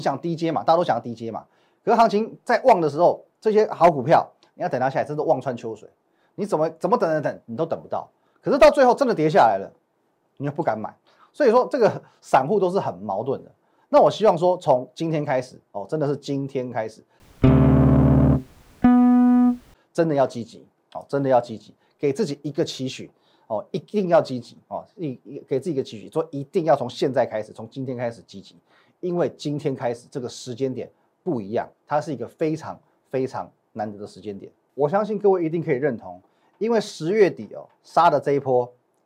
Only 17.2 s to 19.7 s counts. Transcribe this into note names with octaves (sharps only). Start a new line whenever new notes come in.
D2 C3
B3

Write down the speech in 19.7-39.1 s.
真的要积极，哦，真的要积极，给自己一个期许。哦，一定要积极哦！一给自己一个期许，说一定要从现在开始，从今天开始积极，因为今天开始这个时间点不一样，它是一个非常非常难得的时间点。我相信各位一定可以认同，因为十月底哦杀的这一波